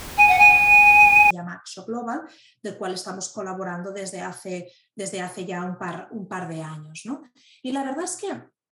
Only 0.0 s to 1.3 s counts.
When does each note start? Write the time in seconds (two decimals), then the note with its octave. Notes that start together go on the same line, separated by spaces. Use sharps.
0.18 G#5
0.29 F#5
0.39 G#5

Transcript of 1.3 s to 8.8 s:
llama Axo Global, del cual estamos colaborando desde hace, desde hace ya un par, un par de años. ¿no? Y la verdad es que